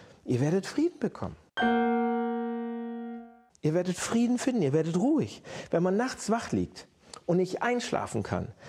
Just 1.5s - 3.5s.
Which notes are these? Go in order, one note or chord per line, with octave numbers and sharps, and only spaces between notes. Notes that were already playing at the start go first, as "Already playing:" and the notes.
A#3 F#5 G6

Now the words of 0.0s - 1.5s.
ihr werdet Frieden bekommen.